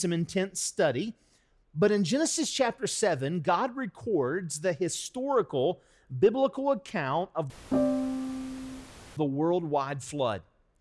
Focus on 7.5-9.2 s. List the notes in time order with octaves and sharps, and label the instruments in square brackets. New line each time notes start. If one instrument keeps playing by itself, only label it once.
[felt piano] C4 D5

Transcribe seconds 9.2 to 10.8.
the worldwide flood.